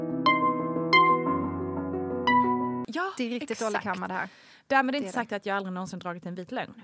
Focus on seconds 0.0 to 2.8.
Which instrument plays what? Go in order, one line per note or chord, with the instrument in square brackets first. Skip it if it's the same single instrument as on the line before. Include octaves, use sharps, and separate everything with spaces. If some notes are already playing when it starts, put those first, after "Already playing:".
Already playing: [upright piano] E3 B3 D#4
C3
[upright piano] D#4 [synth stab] C6
[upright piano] B3
E3
E3
[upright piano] F#4 [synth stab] C6
[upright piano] B3
F#2
F#2
F#4
F#2
F#4
B3
[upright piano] B2 [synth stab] B5
[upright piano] F#4
B2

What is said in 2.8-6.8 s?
Ja, det är riktigt exakt. dålig kamma det här. Därmed inte Det är sagt att jag aldrig någonsin dragit en vit lögn.